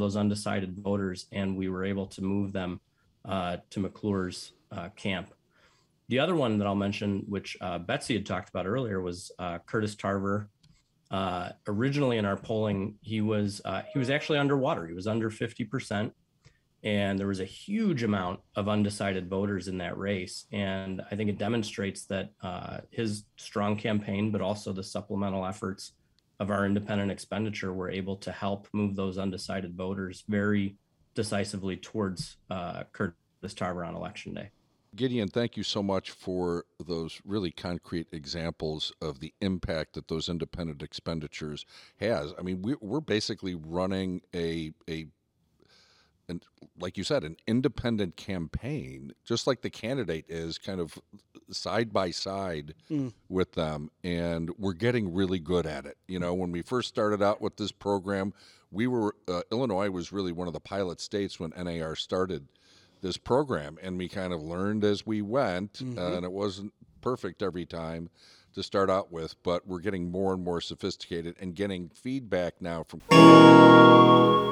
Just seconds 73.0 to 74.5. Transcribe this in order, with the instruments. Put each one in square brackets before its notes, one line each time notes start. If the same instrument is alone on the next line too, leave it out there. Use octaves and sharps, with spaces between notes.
[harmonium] B2 G#3 [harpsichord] E3 C#4 [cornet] A#4 [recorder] C#6